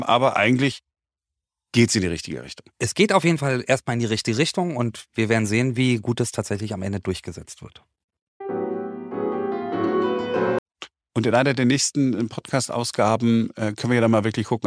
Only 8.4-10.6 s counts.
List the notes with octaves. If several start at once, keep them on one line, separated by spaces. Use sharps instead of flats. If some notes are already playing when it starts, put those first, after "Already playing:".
Already playing: G4
A2 F#3 B3
A2 F#3 B3 G#4
G4
F4
A2 F#3 B3 F#4
F#4
B4
B4
A#2 F#3 A3 C5